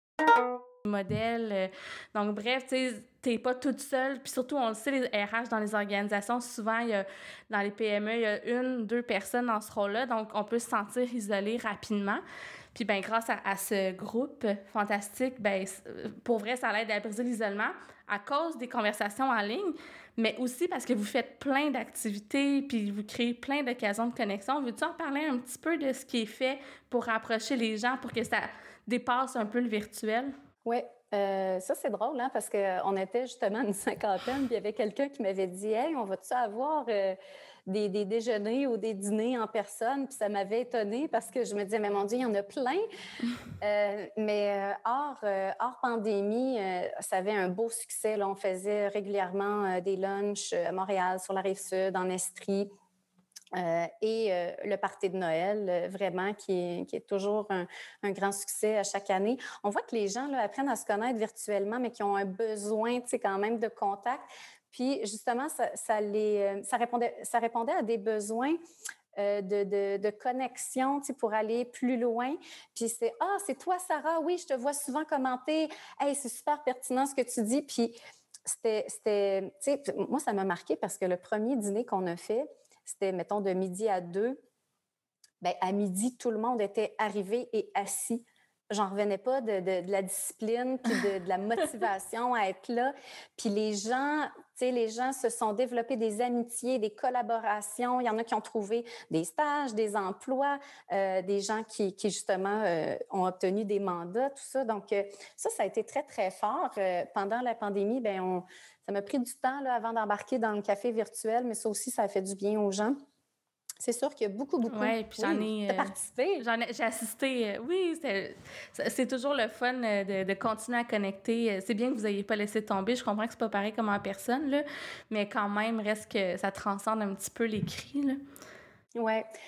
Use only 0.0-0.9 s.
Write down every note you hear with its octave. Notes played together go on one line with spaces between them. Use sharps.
D#4
A#4
B3